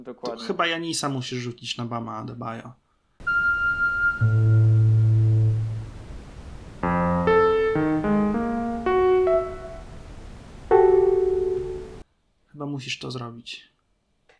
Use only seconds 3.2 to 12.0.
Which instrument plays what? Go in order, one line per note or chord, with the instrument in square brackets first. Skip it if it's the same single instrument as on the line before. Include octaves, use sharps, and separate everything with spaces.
[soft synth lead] F6
A2
[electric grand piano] F2
A4
D#3
G#3
A#3
F#4
E5
[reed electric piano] F#4 G4 A4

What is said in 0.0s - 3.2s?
Dokładnie. To chyba Janisa musisz rzucić na Bama Adebayo.